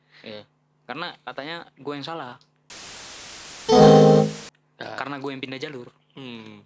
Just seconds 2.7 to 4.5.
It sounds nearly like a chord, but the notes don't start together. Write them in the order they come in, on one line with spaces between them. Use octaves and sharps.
A4 B3 G#3 D#3 C4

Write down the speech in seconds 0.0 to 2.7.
Iya. karena katanya gue yang salah.